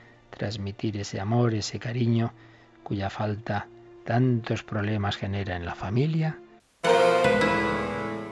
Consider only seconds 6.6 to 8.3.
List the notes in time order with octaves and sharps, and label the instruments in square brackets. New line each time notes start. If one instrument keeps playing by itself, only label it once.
[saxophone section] B2 F3 [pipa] A4 A#4 C5 [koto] F#5
[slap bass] C#2 [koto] B4
[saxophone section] E2 A2 [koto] E4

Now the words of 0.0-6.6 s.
transmitir ese amor, ese cariño, cuya falta tantos problemas genera en la familia